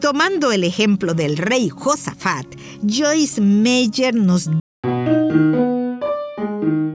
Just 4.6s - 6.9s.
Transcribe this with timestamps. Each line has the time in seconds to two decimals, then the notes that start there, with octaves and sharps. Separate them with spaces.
4.84 B2
5.06 D#4
5.30 D#3
5.53 B3
6.01 D5
6.37 G#3
6.62 D#3